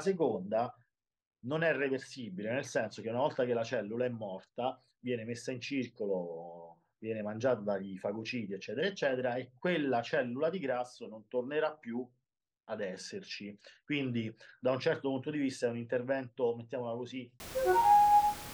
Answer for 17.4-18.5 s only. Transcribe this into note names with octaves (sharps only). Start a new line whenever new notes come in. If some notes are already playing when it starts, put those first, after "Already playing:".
C5
F#4
A#5
G#5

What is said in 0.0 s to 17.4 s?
seconda non è reversibile, nel senso che una volta che la cellula è morta, viene messa in circolo, viene mangiata dagli fagociti, eccetera, eccetera, e quella cellula di grasso non tornerà più ad esserci. Quindi, da un certo punto di vista, è un intervento, mettiamola così,